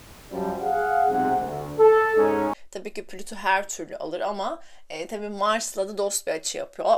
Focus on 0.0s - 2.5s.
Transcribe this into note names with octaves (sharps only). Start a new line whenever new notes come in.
F#2 F3 G3
G#4 F5 F#5
B1 C3 G#3 C4 F#5
D2
A4
G#2 C#4 D#4